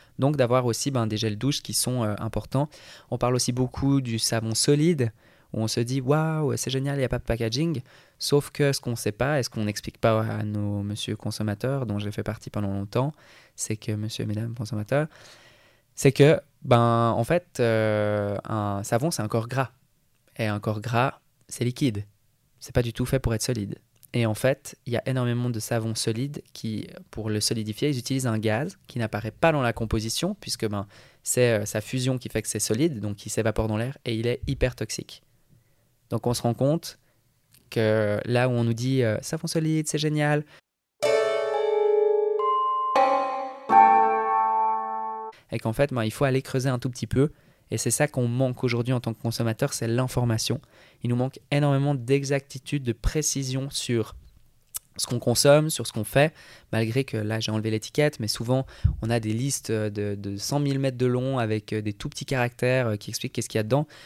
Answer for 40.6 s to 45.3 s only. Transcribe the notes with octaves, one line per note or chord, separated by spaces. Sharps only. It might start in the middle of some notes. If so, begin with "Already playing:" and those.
G#4 A4 C#5 D5 E5
G#5
C6
C4 C#4
A3 A4 G5